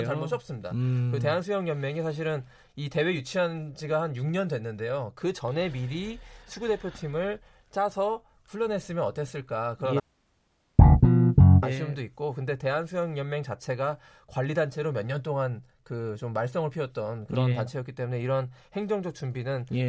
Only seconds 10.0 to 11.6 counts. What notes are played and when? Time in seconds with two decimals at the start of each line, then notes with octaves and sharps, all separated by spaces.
10.79 F1 D2 A#2
11.03 B2 F3
11.38 F#2 C#3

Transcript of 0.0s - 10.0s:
잘못이 없습니다. 음. 그 대한 수영 연맹 이 사실은 이 대회 유치한 지가 한 6년 됐는데요. 그 전에 미리 수구 대표팀을 짜서 훈련했으면 어땠을까 그런 예.